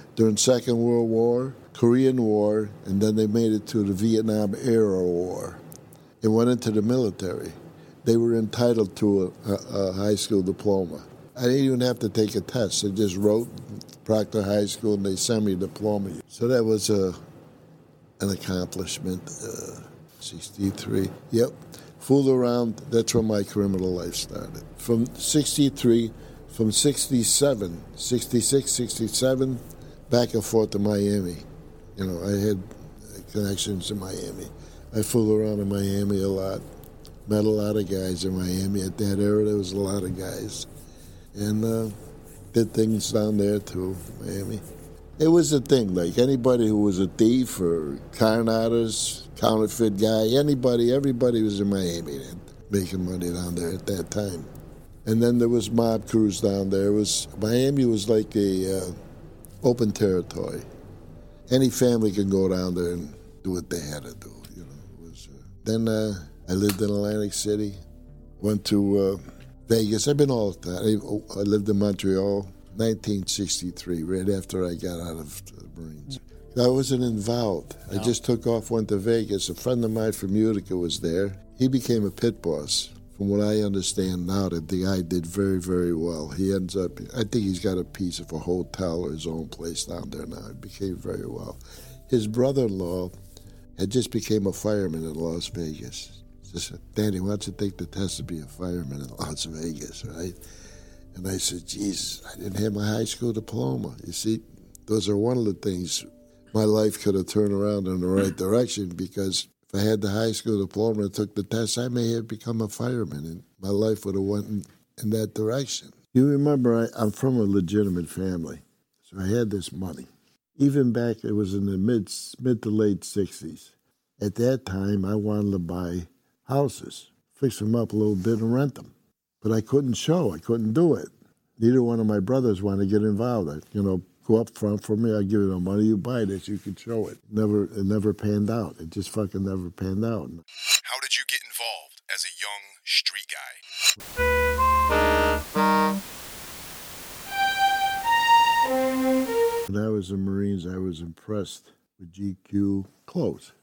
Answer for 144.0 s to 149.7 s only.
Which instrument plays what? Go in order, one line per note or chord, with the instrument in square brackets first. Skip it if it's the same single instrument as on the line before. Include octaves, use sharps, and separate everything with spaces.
[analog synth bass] D2 [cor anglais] B4
[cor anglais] C5
[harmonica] G#3 D#4 A#4 [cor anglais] D4
[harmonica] D#3 [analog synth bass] G3 [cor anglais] A#4
[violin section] G5
A#5
C4
A#4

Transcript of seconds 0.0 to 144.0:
During Second World War, Korean War, and then they made it to the Vietnam era war and went into the military. They were entitled to a, a, high school diploma. I didn't even have to take a test. I just wrote Proctor High School and they sent me a diploma. So that was a, an accomplishment. Uh, 63. Yep. Fooled around. That's when my criminal life started. From 63, from 67, 66, 67, back and forth to Miami. You know, I had connections in Miami. I fooled around in Miami a lot. Met a lot of guys in Miami. At that era, there was a lot of guys. And uh, did things down there too, Miami. It was a thing. Like anybody who was a thief or con artist, counterfeit guy, anybody, everybody was in Miami making money down there at that time. And then there was mob crews down there. It was Miami was like a uh, open territory. Any family can go down there and do what they had to do. You know. Was, uh, then uh, I lived in Atlantic City. Went to uh, Vegas. I've been all the time. I, I lived in Montreal, 1963, right after I got out of the Marines. I wasn't involved. I just took off, went to Vegas. A friend of mine from Utica was there. He became a pit boss. From what I understand now, that the guy did very, very well. He ends up, I think he's got a piece of a hotel or his own place down there now. He became very well. His brother-in-law had just became a fireman in Las Vegas. Just said, Danny, why don't you take the test to be a fireman in Las Vegas, right? And I said, Jesus, I didn't have my high school diploma. You see, those are one of the things my life could have turned around in the right direction because if I had the high school diploma and took the test, I may have become a fireman and my life would have went in, in that direction. You remember, I, I'm from a legitimate family, so I had this money. Even back, it was in the mid, mid to late 60s. At that time, I wanted to buy houses, fix them up a little bit and rent them. But I couldn't show, I couldn't do it. Neither one of my brothers wanted to get involved. I, you know, go up front for me. I give you the money. You buy this. You can show it. Never, it never panned out. It just fucking never panned out. How did you get involved as a young street guy?